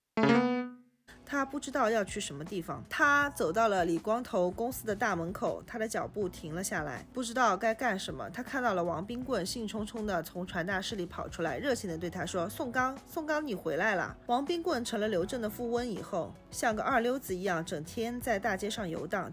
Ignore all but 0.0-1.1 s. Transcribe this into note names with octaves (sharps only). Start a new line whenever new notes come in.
A3
C#3
A#3
B3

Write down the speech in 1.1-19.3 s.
他不知道要去什么地方。他走到了李光头公司的大门口，他的脚步停了下来，不知道该干什么。他看到了王冰棍兴冲冲地从传达室里跑出来，热情地对他说：“宋刚，宋刚，你回来了。”王冰棍成了刘正的富翁以后，像个二流子一样，整天在大街上游荡。